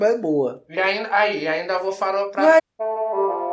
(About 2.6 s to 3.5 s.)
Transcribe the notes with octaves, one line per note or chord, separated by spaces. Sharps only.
A3
A3
G3
F3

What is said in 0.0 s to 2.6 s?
mas é boa. E ainda, aí, ainda vou falar pra Ai,